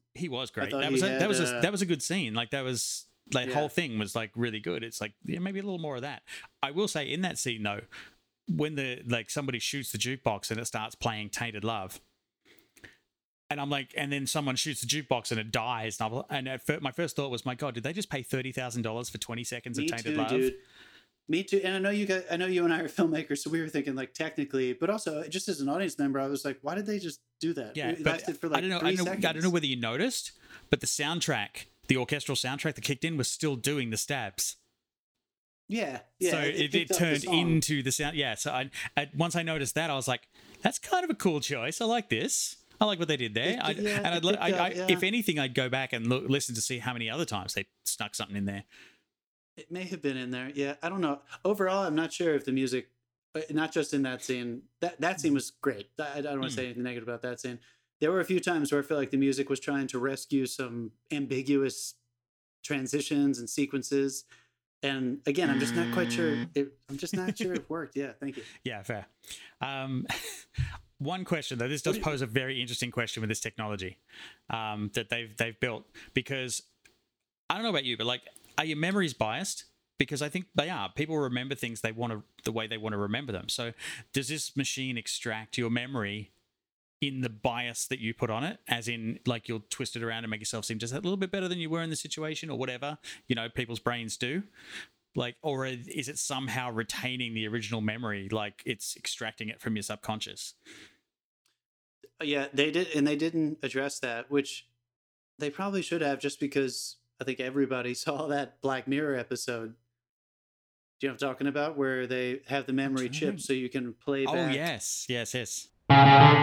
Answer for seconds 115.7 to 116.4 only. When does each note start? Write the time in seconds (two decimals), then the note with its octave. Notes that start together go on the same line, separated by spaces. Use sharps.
115.90 C#3
116.06 C#3
116.20 D3